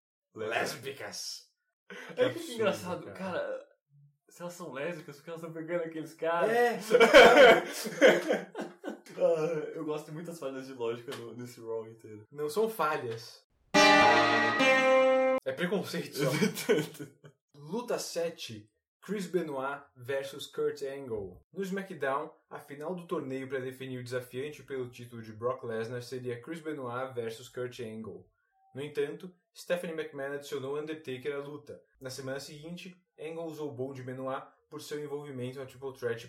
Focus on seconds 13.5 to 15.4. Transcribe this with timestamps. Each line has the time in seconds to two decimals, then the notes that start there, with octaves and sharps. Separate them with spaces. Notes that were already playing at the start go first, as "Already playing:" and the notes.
13.74 G#3 D4 G4
14.01 A2
14.59 C4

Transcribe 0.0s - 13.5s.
Lésbicas. É que absurdo, engraçado, cara. cara. Se elas são lésbicas, porque elas estão pegando aqueles caras. É. Ah, eu gosto de muitas falhas de lógica no- nesse Raw inteiro. Não são falhas.